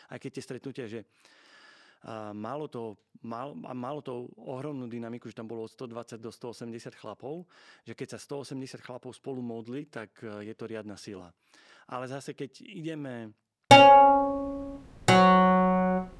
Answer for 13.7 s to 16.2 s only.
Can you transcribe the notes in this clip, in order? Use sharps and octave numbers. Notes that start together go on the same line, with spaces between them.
C#4
F#3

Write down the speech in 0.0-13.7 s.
Aj keď tie stretnutia, že a malo, to, mal, malo to ohromnú dynamiku, že tam bolo od 120 do 180 chlapov, že keď sa 180 chlapov spolu modli, tak e, je to riadna sila. Ale zase, keď ideme